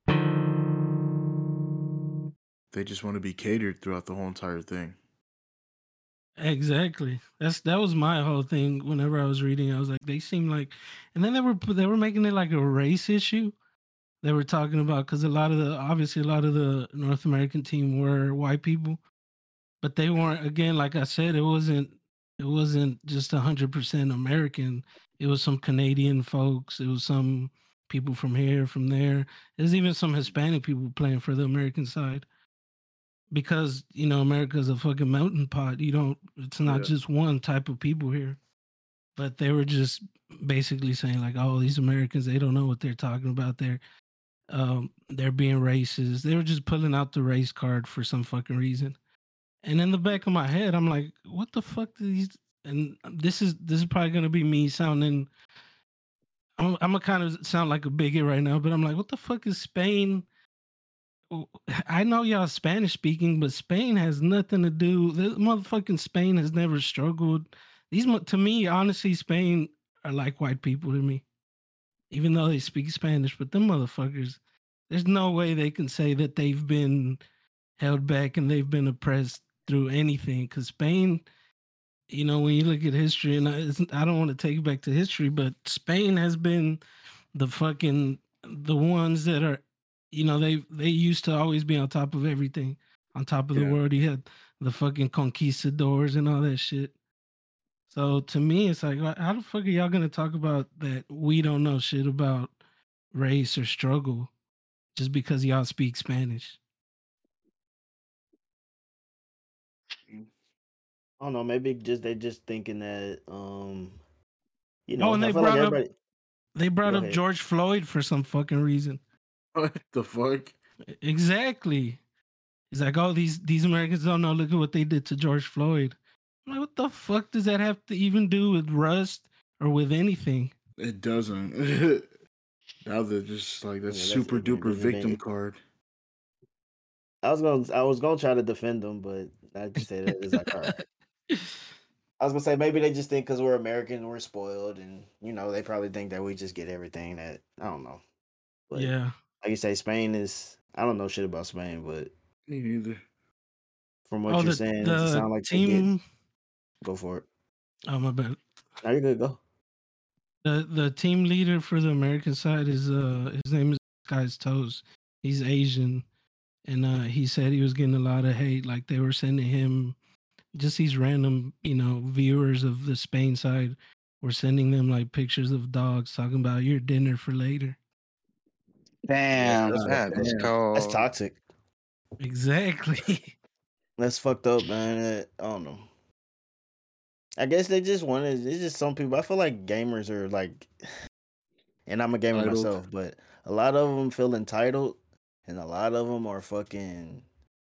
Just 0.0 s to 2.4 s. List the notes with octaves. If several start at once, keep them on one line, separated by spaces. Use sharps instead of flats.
D3 D#3 F3